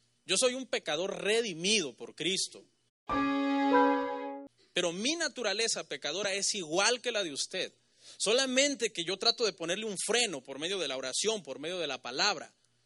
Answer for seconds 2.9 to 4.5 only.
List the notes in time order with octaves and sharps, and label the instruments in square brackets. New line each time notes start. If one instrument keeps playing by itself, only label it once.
[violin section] C#4 G#4 [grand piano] D6
[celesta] B4 B5 G6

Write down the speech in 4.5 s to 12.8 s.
Pero mi naturaleza pecadora es igual que la de usted. Solamente que yo trato de ponerle un freno por medio de la oración, por medio de la palabra.